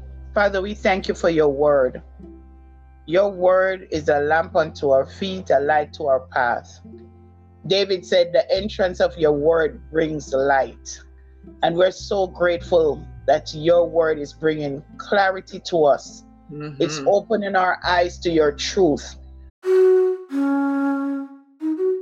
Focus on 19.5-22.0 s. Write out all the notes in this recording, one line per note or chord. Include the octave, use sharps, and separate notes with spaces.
F#4
C#4
D#4
F#4